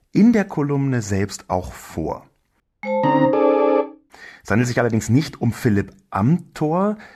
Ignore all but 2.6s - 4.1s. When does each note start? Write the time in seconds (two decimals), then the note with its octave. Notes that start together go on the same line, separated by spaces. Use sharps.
2.83 G#3 C5 A5
3.03 D3 C4 C#4 D#4 C5 A#5
3.33 G#4 A4 D5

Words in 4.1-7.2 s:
Es handelt sich allerdings nicht um Philipp Amthor,